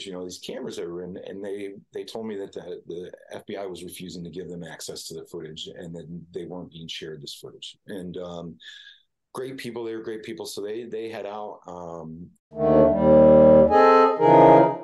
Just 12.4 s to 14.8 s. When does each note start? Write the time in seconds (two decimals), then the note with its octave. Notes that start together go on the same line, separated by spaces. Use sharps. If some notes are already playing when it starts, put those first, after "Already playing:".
12.54 D#2 D3 D#3 A3
12.88 D#2 G3
13.70 C4 G#4 A4 D#5 G#5
14.19 C#3 E3 F3 D#4 G#4 A#4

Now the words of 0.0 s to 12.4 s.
You know, these cameras are in." And they they told me that the, the FBI was refusing to give them access to the footage, and that they weren't being shared this footage. And um, great people. They were great people. So they they head out um,